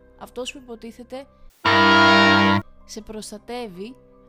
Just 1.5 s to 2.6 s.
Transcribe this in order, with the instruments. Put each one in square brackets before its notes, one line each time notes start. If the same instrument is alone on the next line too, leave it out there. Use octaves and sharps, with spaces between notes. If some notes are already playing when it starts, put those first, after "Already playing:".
[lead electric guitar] G2 [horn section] E4 A#4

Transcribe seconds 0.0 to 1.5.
αυτός που υποτίθεται